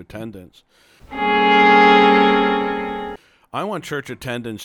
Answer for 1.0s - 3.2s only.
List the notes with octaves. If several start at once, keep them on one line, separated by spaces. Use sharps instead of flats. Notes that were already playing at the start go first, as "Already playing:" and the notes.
G3 A#3 C4 C#4 G#4 A4